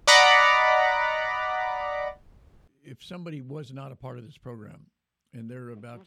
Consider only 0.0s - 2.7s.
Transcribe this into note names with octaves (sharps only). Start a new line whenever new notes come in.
D5 D#5 F#5 A#5 B5 D6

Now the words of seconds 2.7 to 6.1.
if somebody was not a part of this program and they're about mm-hmm.